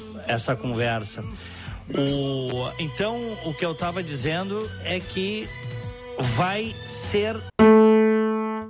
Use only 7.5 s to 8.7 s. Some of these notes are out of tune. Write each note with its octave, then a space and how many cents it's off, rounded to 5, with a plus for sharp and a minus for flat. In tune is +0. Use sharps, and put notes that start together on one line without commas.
A3 -10